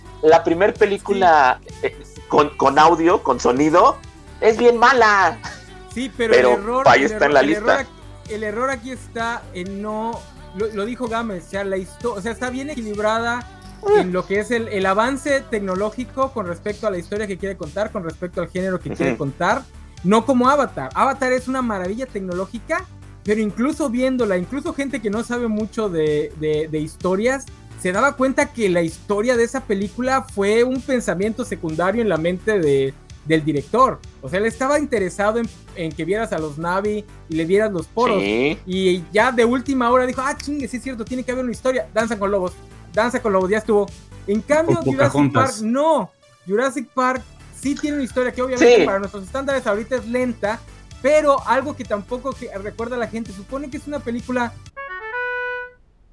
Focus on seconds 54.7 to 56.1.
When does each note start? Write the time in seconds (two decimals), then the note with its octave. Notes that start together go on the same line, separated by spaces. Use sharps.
54.77 C#5
54.89 F#4
55.00 A4
55.12 B4